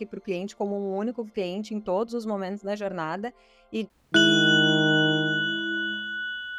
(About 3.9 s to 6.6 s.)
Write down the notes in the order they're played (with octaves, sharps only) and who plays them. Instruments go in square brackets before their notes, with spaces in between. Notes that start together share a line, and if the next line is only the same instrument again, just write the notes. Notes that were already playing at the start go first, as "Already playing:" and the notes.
[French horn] D#3 [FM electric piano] G#3 E4 [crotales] F#6 F#7